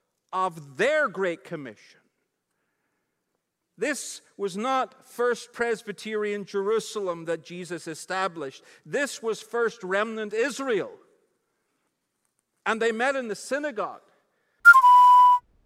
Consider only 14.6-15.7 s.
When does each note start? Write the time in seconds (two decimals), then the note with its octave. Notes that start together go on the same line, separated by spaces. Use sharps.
14.66 F6
14.74 C6
14.82 B5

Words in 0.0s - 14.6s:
of their great commission. This was not First Presbyterian Jerusalem that Jesus established. This was First Remnant Israel. And they met in the synagogue,